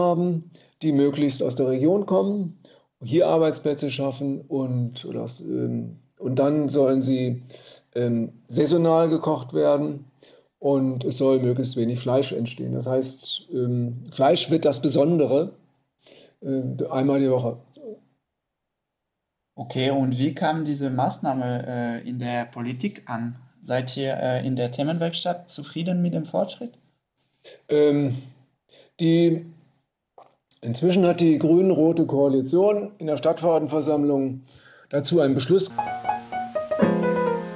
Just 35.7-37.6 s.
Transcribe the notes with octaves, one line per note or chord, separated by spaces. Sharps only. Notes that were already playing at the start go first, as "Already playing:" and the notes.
Already playing: A#2
G#5
F#5
F#5
G#5
F#5
D#5
D#5
F3 G#3 B3 C#5
B4
B4
A#4